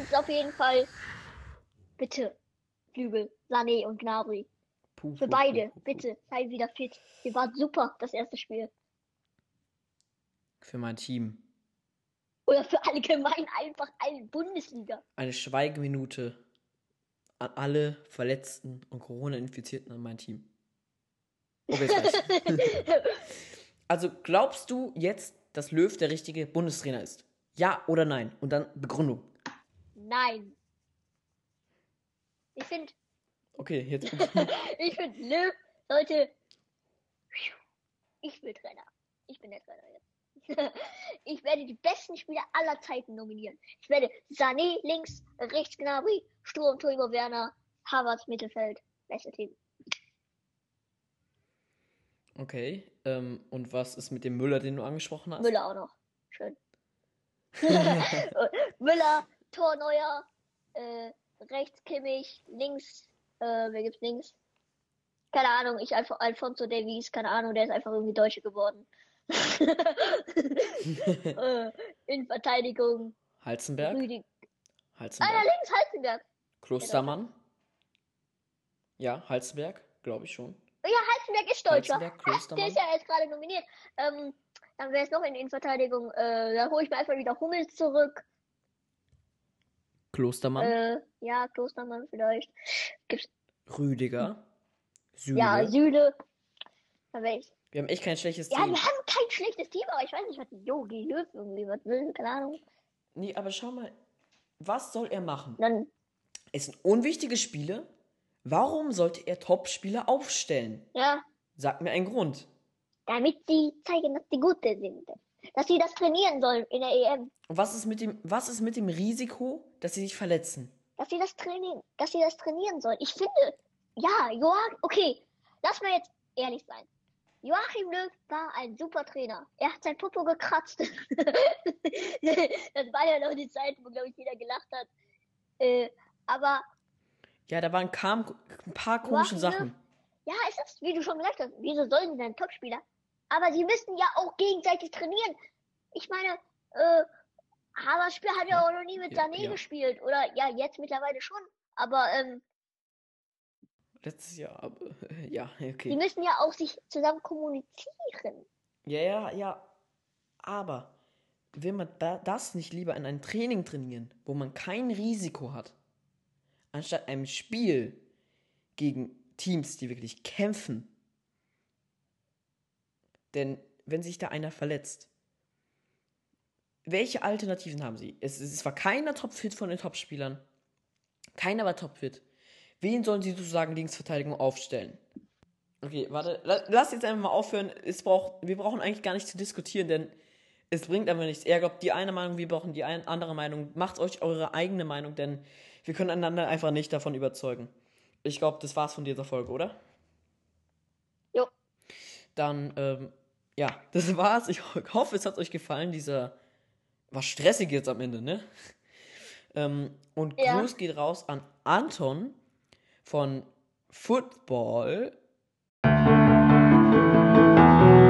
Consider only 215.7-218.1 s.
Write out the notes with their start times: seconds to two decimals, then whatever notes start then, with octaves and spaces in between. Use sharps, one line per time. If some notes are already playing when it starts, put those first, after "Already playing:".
215.84 D2
216.06 D3 A3
216.27 D2
216.49 D3 A3
216.71 A2
216.92 E3 A3
217.14 A2
217.35 E3 A3
217.57 E2
217.79 B2 F#3